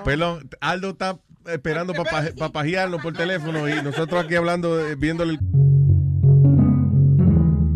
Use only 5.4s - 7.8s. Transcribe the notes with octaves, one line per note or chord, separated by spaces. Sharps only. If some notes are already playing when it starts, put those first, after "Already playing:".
Already playing: F#2
C#3
F#2
C#3
C#4
F#2 G#3 B3
C#3
F#3
D#2 E3 G#3